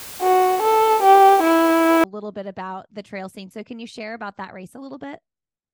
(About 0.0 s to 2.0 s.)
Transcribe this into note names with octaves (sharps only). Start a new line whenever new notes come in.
F#4
A4
G4
E4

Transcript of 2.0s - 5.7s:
little bit about the trail scene. So, can you share about that race a little bit?